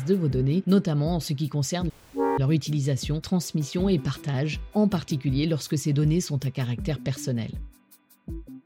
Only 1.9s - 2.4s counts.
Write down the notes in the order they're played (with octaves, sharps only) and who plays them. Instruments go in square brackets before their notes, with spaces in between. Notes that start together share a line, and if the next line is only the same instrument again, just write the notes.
[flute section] C#4 G4 A#4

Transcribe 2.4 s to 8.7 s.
leur utilisation, transmission et partage, en particulier lorsque ces données sont à caractère personnel.